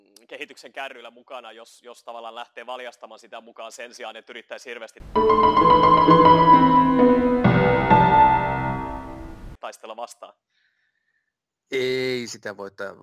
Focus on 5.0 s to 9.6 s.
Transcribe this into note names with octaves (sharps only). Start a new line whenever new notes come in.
A3 B5
C6
B5
E3 C6
B5
C6
B5
E3 C6
B5
C4
B3
C2
C2 A5